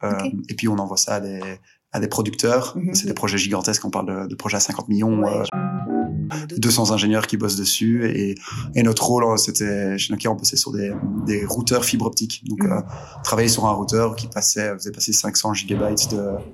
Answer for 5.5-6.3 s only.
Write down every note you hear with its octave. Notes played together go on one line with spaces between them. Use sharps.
C#3 F#3 G3 F5 G5 D#6
A#3 D4 E4 G4 F#5
F2 G#2 D#3 G#3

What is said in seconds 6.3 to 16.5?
200 euh, ingénieurs qui bossent dessus. Et, et notre rôle, hein, c'était chez Nokia, on passait sur des, des routeurs fibre optique. Donc, mhm. euh, travailler sur un routeur qui passait, faisait passer 500 gigabytes de,